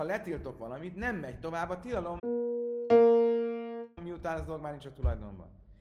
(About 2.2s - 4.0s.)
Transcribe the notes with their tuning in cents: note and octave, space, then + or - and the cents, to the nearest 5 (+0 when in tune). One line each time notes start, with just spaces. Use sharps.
A#3 +40
A#3 -5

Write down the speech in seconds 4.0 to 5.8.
miután az dolog már nincs a tulajdonban.